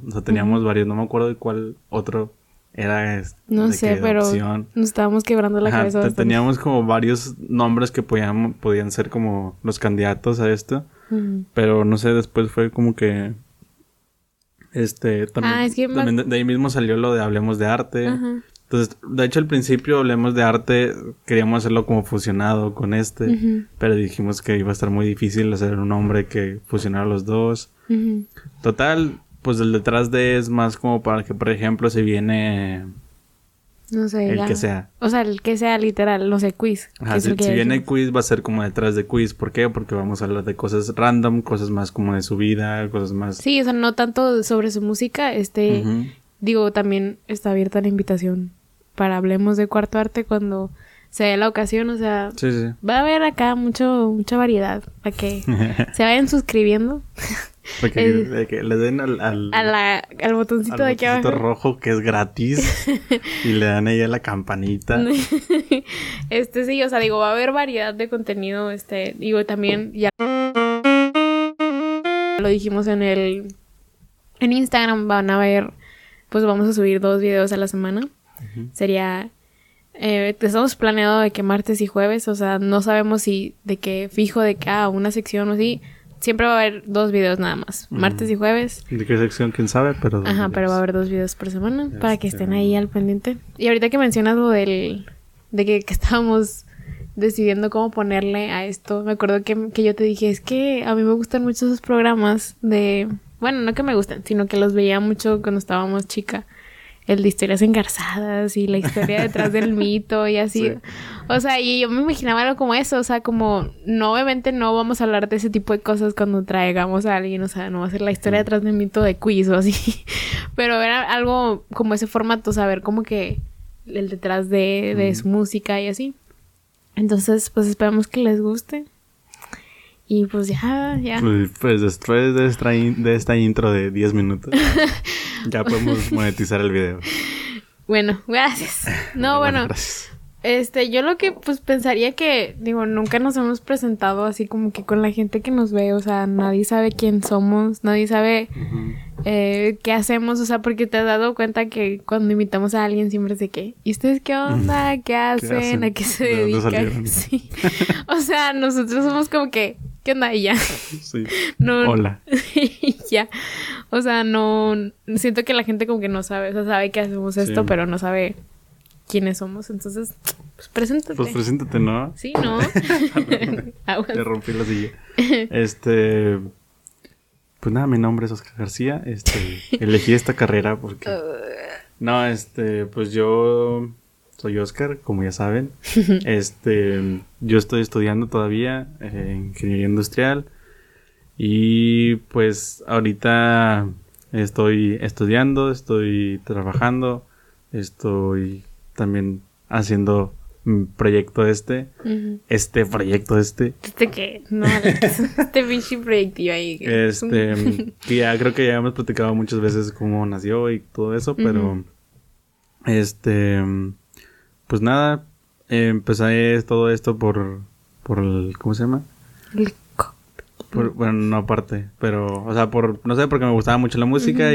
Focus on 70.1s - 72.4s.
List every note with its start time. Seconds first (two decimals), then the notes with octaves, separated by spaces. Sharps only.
70.20 A#3
70.26 C4
70.56 A#3
70.85 C#4
71.15 D#4
71.60 D#4
71.71 C#4
71.80 D#4
72.05 F4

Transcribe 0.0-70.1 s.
O sea, teníamos varios, no me acuerdo de cuál otro era. No sé, pero nos estábamos quebrando la cabeza. Teníamos como varios nombres que podían, podían ser como los candidatos a esto. Pero no sé, después fue como que. Este, también, ah, es que también de, ahí mismo salió lo de Hablemos de Arte. Entonces, de hecho, al principio hablemos de arte, queríamos hacerlo como fusionado con este, pero dijimos que iba a estar muy difícil hacer un nombre que fusionara los dos. Total, pues el detrás de es más como para que, por ejemplo, se viene... No sé. El que sea. O sea, el que sea literal, no sé, quiz. Ajá, si, viene quiz va a ser como detrás de quiz. ¿Por qué? Porque vamos a hablar de cosas random, cosas más como de su vida, cosas más... Sí, o sea, no tanto sobre su música, este... Digo, también está abierta la invitación para Hablemos de Cuarto Arte cuando sea la ocasión, o sea, va a haber acá mucho, mucha variedad para que se vayan suscribiendo. Que, le den al, al, al botoncito de aquí abajo. rojo que es gratis y le dan ahí a la campanita. este sí, o sea, digo, va a haber variedad de contenido, este, digo, también ya